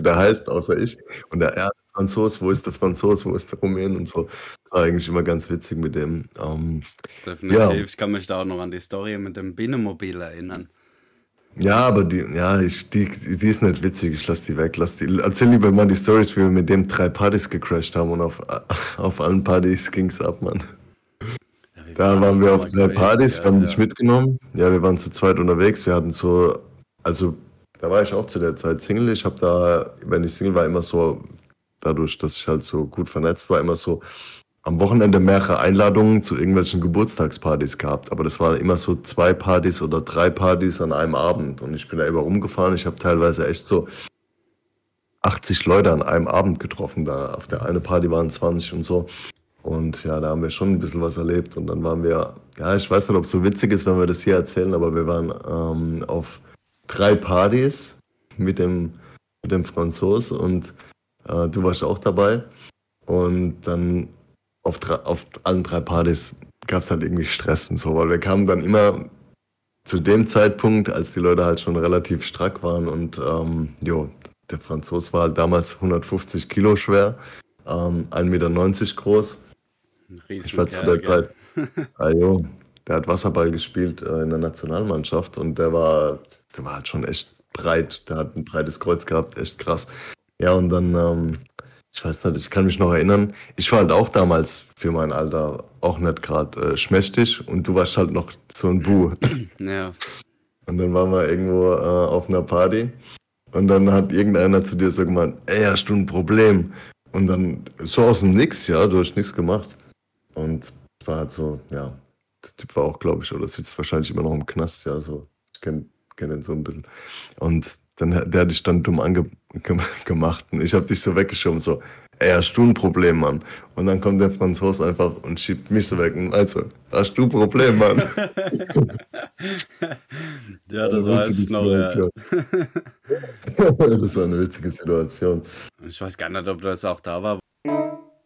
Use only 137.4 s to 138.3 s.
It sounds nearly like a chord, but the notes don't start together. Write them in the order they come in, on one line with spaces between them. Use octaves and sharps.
D3 E4 D#4